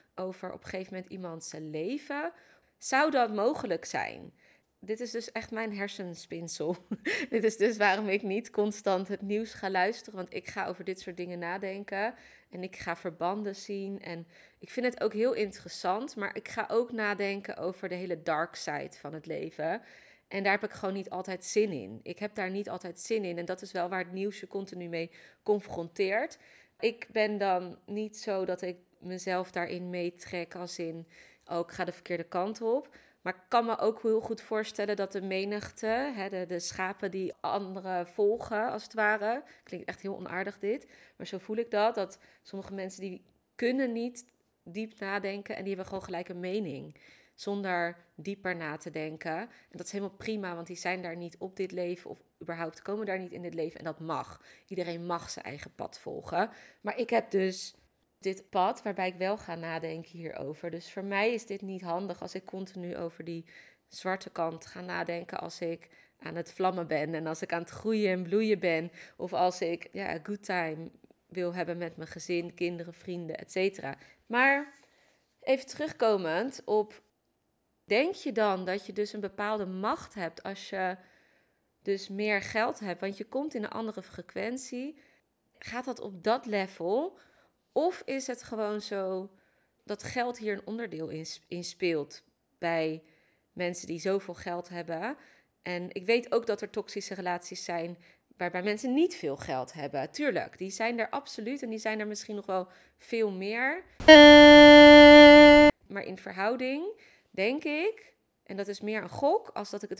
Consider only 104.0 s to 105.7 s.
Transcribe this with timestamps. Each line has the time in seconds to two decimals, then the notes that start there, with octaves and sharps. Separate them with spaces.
104.08 D#4
104.15 D4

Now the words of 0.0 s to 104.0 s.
over op een gegeven moment iemand zijn leven? Zou dat mogelijk zijn? Dit is dus echt mijn hersenspinsel. dit is dus waarom ik niet constant het nieuws ga luisteren. Want ik ga over dit soort dingen nadenken. En ik ga verbanden zien. En ik vind het ook heel interessant. Maar ik ga ook nadenken over de hele dark side van het leven. En daar heb ik gewoon niet altijd zin in. Ik heb daar niet altijd zin in. En dat is wel waar het nieuws je continu mee confronteert. Ik ben dan niet zo dat ik mezelf daarin meetrek als in, oh, ik ga de verkeerde kant op. Maar ik kan me ook heel goed voorstellen dat de menigte, hè, de, de schapen die anderen volgen, als het ware. Klinkt echt heel onaardig dit, maar zo voel ik dat. Dat sommige mensen die kunnen niet diep nadenken en die hebben gewoon gelijk een mening zonder dieper na te denken. En dat is helemaal prima, want die zijn daar niet op dit leven of überhaupt komen daar niet in dit leven. En dat mag. Iedereen mag zijn eigen pad volgen. Maar ik heb dus dit pad waarbij ik wel ga nadenken hierover. Dus voor mij is dit niet handig als ik continu over die zwarte kant ga nadenken als ik aan het vlammen ben en als ik aan het groeien en bloeien ben of als ik ja, good time wil hebben met mijn gezin, kinderen, vrienden, etc. Maar even terugkomend op denk je dan dat je dus een bepaalde macht hebt als je dus meer geld hebt, want je komt in een andere frequentie? Gaat dat op dat level? Of is het gewoon zo dat geld hier een onderdeel in, speelt bij mensen die zoveel geld hebben? En ik weet ook dat er toxische relaties zijn waarbij mensen niet veel geld hebben. Tuurlijk, die zijn er absoluut en die zijn er misschien nog wel veel meer.